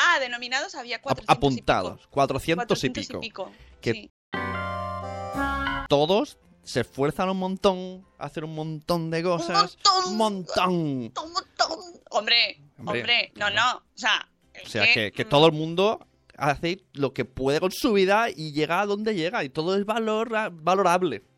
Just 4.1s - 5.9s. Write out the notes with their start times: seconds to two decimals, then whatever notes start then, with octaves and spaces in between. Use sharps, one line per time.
4.34 F#2 B3 G4 D5 C6
4.53 D#5 F5 F6
5.02 C4 G4 D5
5.34 C2 C#4
5.67 E1 C#5 F5 B5 C6 F#6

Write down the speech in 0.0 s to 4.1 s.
ah, denominados había Ap- 400 apuntados. 400, 400 y pico. y pico, Que sí.